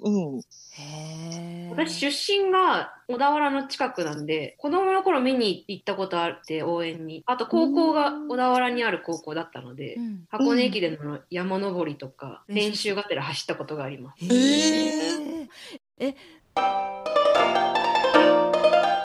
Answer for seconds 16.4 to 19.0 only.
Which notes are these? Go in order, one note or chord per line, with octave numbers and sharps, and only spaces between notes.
G3 C4 G5
D#5
D5
D#5
C3 F3 A#3 F5
G5
A5
A#5
A5
C5
F3 A#3 D#4 D5
D#5
D#5
F5
G5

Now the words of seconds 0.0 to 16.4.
うん。へえ。私出身が小田原の近くなんで、子供の頃見に行ったことあって、応援に。あと高校が小田原にある高校だったのでう、ん箱根駅伝の山登りとか、練習練習がてら走ったことがあります。へえ。え、